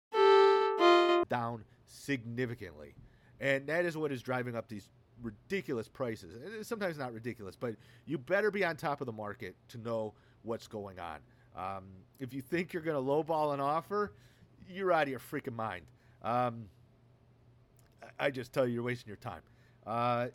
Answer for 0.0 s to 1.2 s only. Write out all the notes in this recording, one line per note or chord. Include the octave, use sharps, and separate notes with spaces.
G4 A4
F4 D#5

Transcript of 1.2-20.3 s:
down significantly. And that is what is driving up these ridiculous prices. It's sometimes not ridiculous, but you better be on top of the market to know what's going on. Um, if you think you're going to lowball an offer, you're out of your freaking mind. Um, I just tell you, you're wasting your time. Uh,